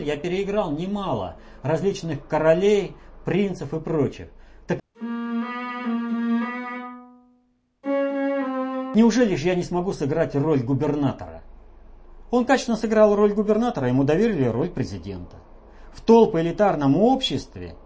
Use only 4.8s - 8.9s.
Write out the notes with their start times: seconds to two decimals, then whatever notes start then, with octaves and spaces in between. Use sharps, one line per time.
4.98 A#3
5.42 B3
5.84 A#3
6.13 A#3
6.42 B3
7.85 C#4
8.13 C#4
8.41 C4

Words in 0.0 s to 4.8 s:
я переиграл немало различных королей, принцев и прочих. Так